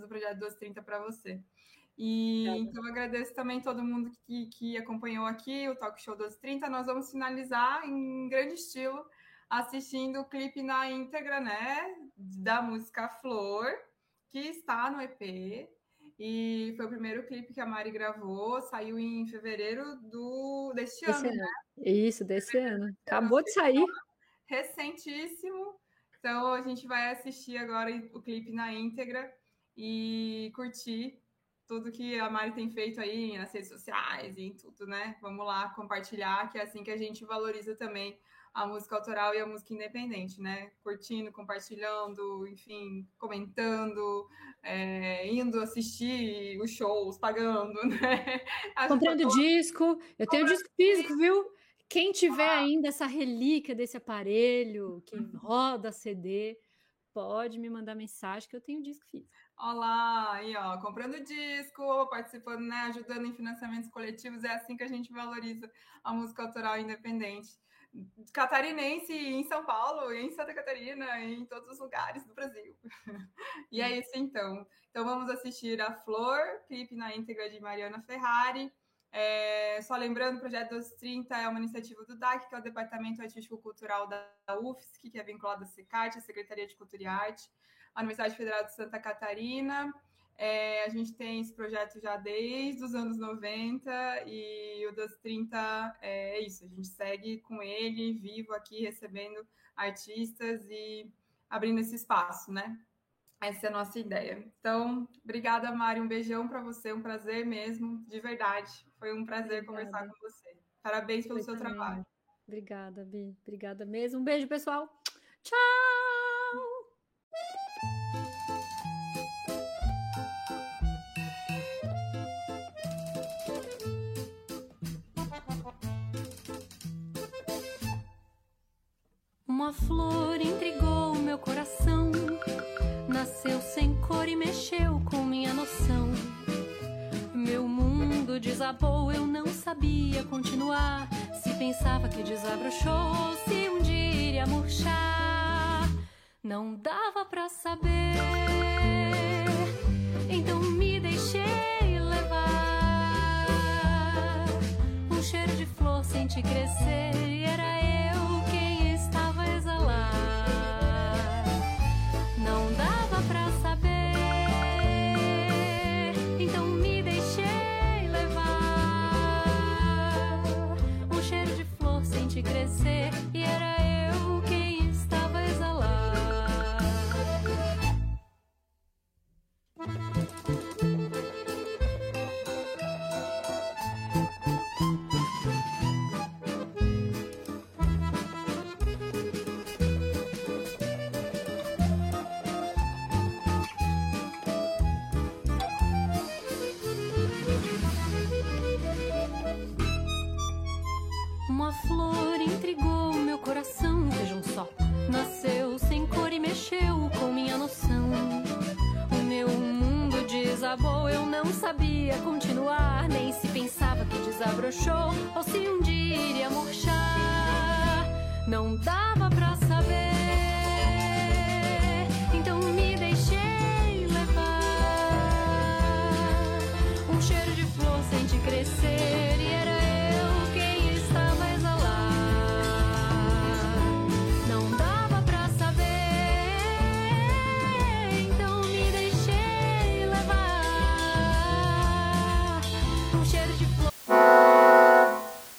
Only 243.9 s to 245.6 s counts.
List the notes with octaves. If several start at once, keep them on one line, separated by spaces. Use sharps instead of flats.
A3 B3 C4 F#4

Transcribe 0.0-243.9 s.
do Projeto 230 para você. E é. então eu agradeço também todo mundo que, que acompanhou aqui o Talk Show 230. Nós vamos finalizar em grande estilo assistindo o clipe na íntegra, né, da música Flor, que está no EP. E foi o primeiro clipe que a Mari gravou, saiu em fevereiro do deste ano, ano, né? Isso, desse ano. Acabou de sair. Recentíssimo. Então a gente vai assistir agora o clipe na íntegra e curtir tudo que a Mari tem feito aí nas redes sociais e em tudo, né? Vamos lá compartilhar, que é assim que a gente valoriza também a música autoral e a música independente, né? Curtindo, compartilhando, enfim, comentando, é, indo assistir os shows, pagando, né? Comprando disco, eu tenho disco físico, viu? Quem tiver ah. ainda essa relíquia desse aparelho que roda CD, pode me mandar mensagem que eu tenho disco físico. Olá, aí ó, comprando disco, participando, né, ajudando em financiamentos coletivos, é assim que a gente valoriza a música autoral independente catarinense em São Paulo, em Santa Catarina, em todos os lugares do Brasil. e é isso então. Então vamos assistir a Flor, clipe na íntegra de Mariana Ferrari. É, só lembrando, o Projeto dos 30 é uma iniciativa do DAC, que é o Departamento Artístico Cultural da UFSC, que é vinculado à SECART, a Secretaria de Cultura e Arte, a Universidade Federal de Santa Catarina. É, a gente tem esse projeto já desde os anos 90 e o das 30 é isso, a gente segue com ele vivo aqui, recebendo artistas e abrindo esse espaço, né? Essa é a nossa ideia. Então, obrigada, Mari. Um beijão para você, um prazer mesmo, de verdade. Foi um prazer obrigada. conversar com você. Parabéns pelo seu também. trabalho. Obrigada, Bi. Obrigada mesmo. Um beijo, pessoal. Tchau! Uma flor intrigou meu coração nasceu sem cor e mexeu com minha noção. Meu mundo desabou, eu não sabia continuar. Se pensava que desabrochou, se um dia iria murchar, não dava pra saber. Então me deixei levar. Um cheiro de flor senti crescer e era eu continuar. Nem se pensava que desabrochou, ou se um dia iria murchar. Não dava pra saber. Então me deixei levar. Um cheiro de flor senti crescer